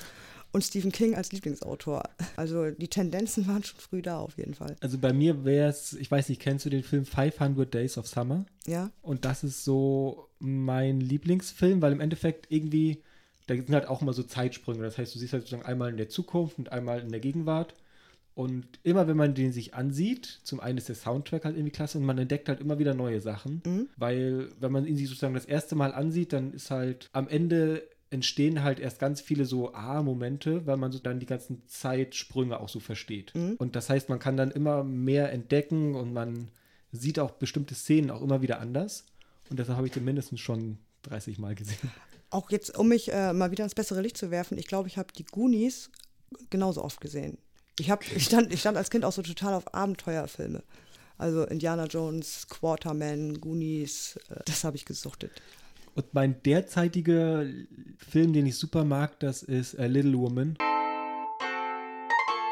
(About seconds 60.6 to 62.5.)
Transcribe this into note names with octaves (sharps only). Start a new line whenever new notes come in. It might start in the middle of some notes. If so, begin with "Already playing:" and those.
Already playing: C4 D#4 A4 C6
C4 F#4 A4
A#5
C6
A#3 F4 A4 C#6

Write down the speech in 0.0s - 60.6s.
und Stephen King als Lieblingsautor. Also die Tendenzen waren schon früh da auf jeden Fall. Also bei mir wäre es, ich weiß nicht, kennst du den Film 500 Days of Summer? Ja, Und das ist so mein Lieblingsfilm, weil im Endeffekt irgendwie, da sind halt auch immer so Zeitsprünge. Das heißt, du siehst halt sozusagen einmal in der Zukunft und einmal in der Gegenwart. Und immer wenn man den sich ansieht, zum einen ist der Soundtrack halt irgendwie klasse und man entdeckt halt immer wieder neue Sachen. Weil wenn man ihn sich sozusagen das erste Mal ansieht, dann ist halt am Ende entstehen halt erst ganz viele so Ah-Momente, weil man so dann die ganzen Zeitsprünge auch so versteht. Und das heißt, man kann dann immer mehr entdecken und man sieht auch bestimmte Szenen auch immer wieder anders. Und deshalb habe ich den mindestens schon 30 Mal gesehen. auch jetzt, um mich äh, mal wieder ins bessere Licht zu werfen, ich glaube, ich habe die Goonies genauso oft gesehen. Ich, hab, ich, stand, ich stand als Kind auch so total auf Abenteuerfilme. Also Indiana Jones, Quarterman, Goonies, äh, das habe ich gesuchtet. Und mein derzeitiger Film, den ich super mag, das ist A Little Woman.